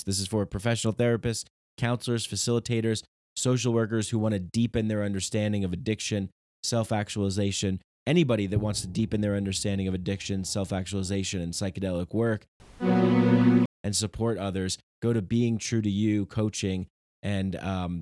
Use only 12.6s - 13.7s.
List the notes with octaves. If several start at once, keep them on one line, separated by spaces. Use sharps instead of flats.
A#2 F#3 B3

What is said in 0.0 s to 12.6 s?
This is for professional therapists, counselors, facilitators, social workers who want to deepen their understanding of addiction, self actualization, anybody that wants to deepen their understanding of addiction, self actualization, and psychedelic work